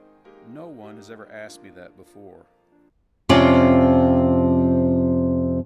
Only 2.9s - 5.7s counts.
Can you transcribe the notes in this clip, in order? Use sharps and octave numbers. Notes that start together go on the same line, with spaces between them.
F2 C3 F3 C4 C#4 D5